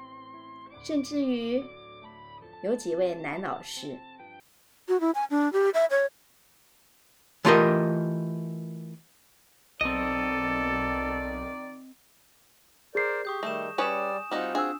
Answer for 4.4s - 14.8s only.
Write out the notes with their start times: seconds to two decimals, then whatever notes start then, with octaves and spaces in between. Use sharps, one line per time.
4.89 F#4
5.00 E4
5.15 G#5
5.30 D4
5.53 G4
5.74 E5
5.91 C#5
7.45 E3 A3 F4 G4 A#4 D#5
9.81 B1 D#3 C4 A4 D5 D#5
12.95 G#4 A#4 C5 D5 C7
13.25 G4 C#6 D#6 G6
13.43 D#3 G3 A3 A#6 E7
13.78 G3 C#4 B4 C#5 D5 G#5 D#6 E7
14.31 G3 C4 D#4 F4 F#4
14.55 D4 F#4 G#4 E6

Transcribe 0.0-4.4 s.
甚至于有几位男老师